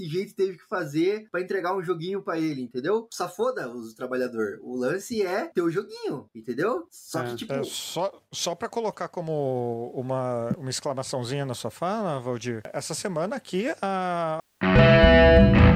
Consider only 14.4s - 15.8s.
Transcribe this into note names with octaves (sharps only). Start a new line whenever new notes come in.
F#2
C3 G#3 A3 B4 E5
C#2 F3 B3
E1
A#1 G3
A1 E2 A2 E3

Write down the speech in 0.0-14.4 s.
de gente teve que fazer pra entregar um joguinho pra ele, entendeu? Só foda os trabalhadores. O lance é ter o joguinho, entendeu? Só É, que, tipo, É, só, só para colocar como uma, uma exclamaçãozinha na sua fala, Valdir, essa semana aqui a-